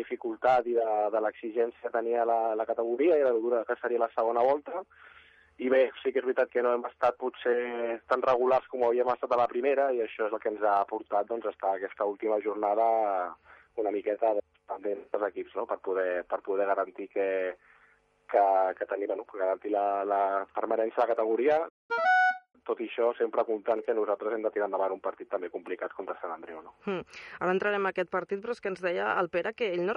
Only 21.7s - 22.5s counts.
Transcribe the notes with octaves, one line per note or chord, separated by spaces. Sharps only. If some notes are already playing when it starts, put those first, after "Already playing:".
A#4
E5
F#5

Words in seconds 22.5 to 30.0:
tot i això sempre comptant que nosaltres hem de tirar endavant un partit també complicat contra Sant Andreu. No? Mm. Ara entrarem a aquest partit, però és que ens deia el Pere que ell no